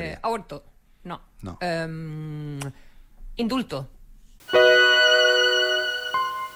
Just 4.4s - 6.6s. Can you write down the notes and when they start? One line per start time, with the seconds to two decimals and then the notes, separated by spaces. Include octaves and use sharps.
4.53 F#4 B4 D#5 F#6
6.14 C6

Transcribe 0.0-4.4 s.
aborto, no. No. Em, indulto,